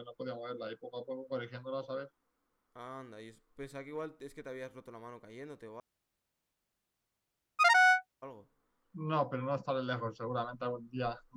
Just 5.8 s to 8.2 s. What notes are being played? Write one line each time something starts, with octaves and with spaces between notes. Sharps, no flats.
D#6
F5
A#5
F#5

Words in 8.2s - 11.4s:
algo. No, pero no estaré lejos, seguramente algún día